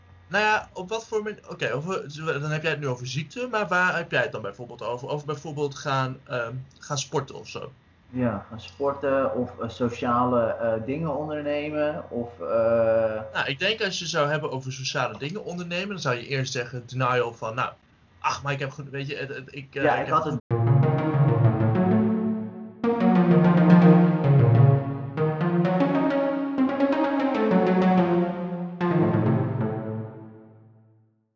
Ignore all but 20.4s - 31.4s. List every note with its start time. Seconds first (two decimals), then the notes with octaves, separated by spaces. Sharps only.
20.51 A#2
20.67 C#3
20.83 D#3
20.98 D#3
21.14 C#3
21.28 A#2
21.44 A2
21.60 A2
21.75 F#3
21.91 A3
22.84 A#3
23.00 F#3
23.15 F3
23.31 D#3
23.44 F3
23.57 D#3
23.70 F3
23.82 D#3
24.24 C#3
24.39 A#2
24.55 C#3
25.17 D#3
25.41 F3
25.65 F#3
25.80 C#4
25.95 D#4
26.10 C#4
26.58 C4
26.69 C#4
26.80 C#4
26.92 D#4
27.04 C#4
27.20 C4
27.35 A3
27.51 F#3
27.67 F#3
27.82 F#3
27.98 F3
28.81 F3
28.91 D#3
29.02 A2
29.13 A2
29.26 C3
29.61 A2